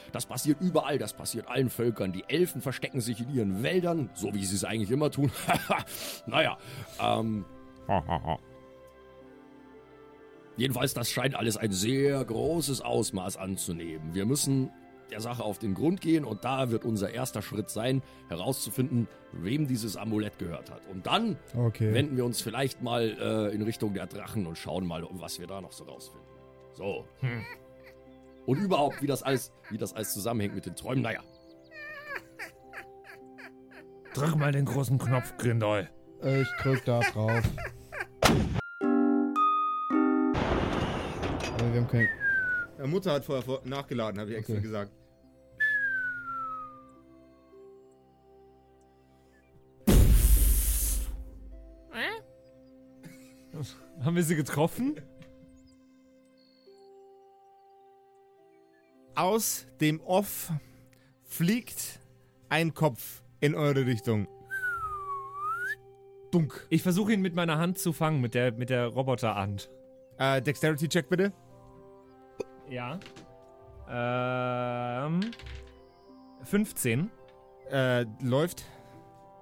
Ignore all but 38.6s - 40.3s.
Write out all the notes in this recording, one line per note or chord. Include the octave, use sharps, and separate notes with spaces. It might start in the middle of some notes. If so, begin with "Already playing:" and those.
Already playing: F6
B3 D4 G4
D#6
C4 D#4 G4